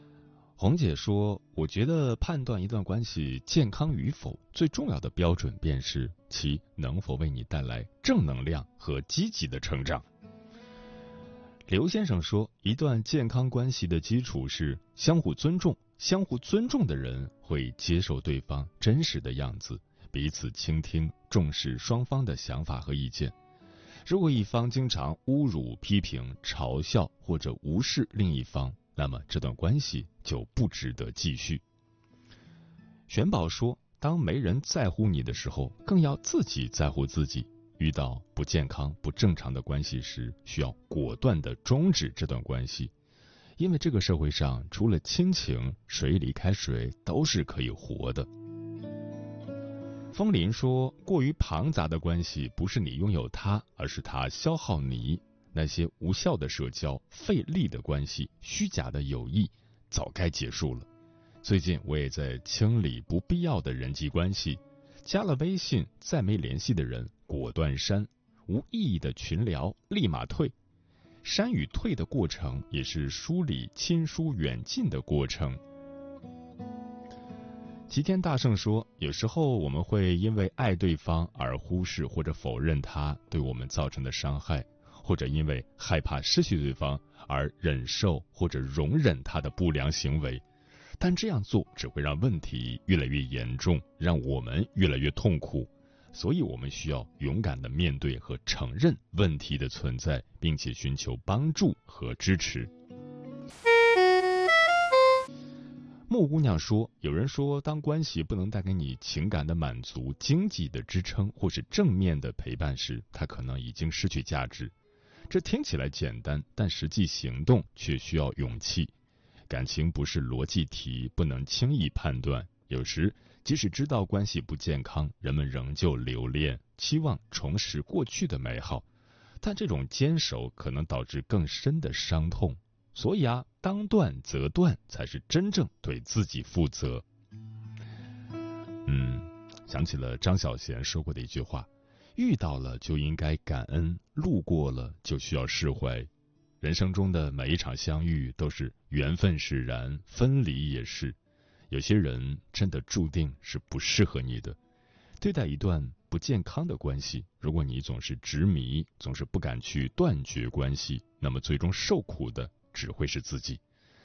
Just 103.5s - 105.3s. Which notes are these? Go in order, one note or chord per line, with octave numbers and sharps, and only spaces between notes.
A#4
F#4
F#4
E5
F5
C5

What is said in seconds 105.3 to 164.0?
木姑娘说：“有人说，当关系不能带给你情感的满足、经济的支撑或是正面的陪伴时，它可能已经失去价值。”这听起来简单，但实际行动却需要勇气。感情不是逻辑题，不能轻易判断。有时，即使知道关系不健康，人们仍旧留恋，期望重拾过去的美好。但这种坚守可能导致更深的伤痛。所以啊，当断则断，才是真正对自己负责。嗯，想起了张小娴说过的一句话。遇到了就应该感恩，路过了就需要释怀。人生中的每一场相遇都是缘分使然，分离也是。有些人真的注定是不适合你的。对待一段不健康的关系，如果你总是执迷，总是不敢去断绝关系，那么最终受苦的只会是自己。